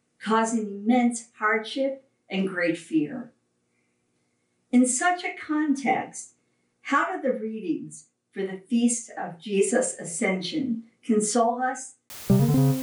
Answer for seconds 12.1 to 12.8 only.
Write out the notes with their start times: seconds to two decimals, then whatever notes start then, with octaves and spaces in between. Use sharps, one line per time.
12.30 C3 G3
12.39 C#3
12.42 A#3
12.48 D3
12.54 C#3 C4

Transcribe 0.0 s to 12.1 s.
causing immense hardship and great fear. In such a context, how do the readings for the feast of Jesus' ascension console us